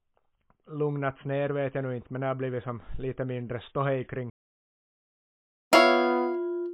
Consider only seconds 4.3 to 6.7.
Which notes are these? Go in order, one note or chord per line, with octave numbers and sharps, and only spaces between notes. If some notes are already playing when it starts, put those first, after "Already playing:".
B3 E4 F4 C#5 F5